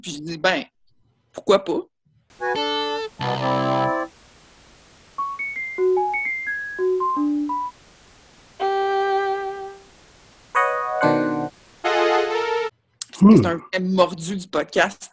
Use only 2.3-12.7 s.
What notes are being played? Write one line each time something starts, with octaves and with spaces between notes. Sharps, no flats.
F#4 B4 G#5
D4 A4
C2 B2 B3 A5
C4 E4 D5
C#6
C#7
C7
F#4
G#5
C#7
C7
G#6
F#4
C6
D4
B5
G4
B4 C#5 D#5 F#5
B2 D#3 D4 C5 F#5
F4 G#4 A4 D#5 F#5
A4 A#4